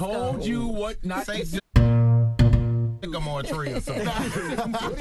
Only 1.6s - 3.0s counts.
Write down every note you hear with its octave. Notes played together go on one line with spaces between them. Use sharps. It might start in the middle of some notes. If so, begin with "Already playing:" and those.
A#2
A#2
A#2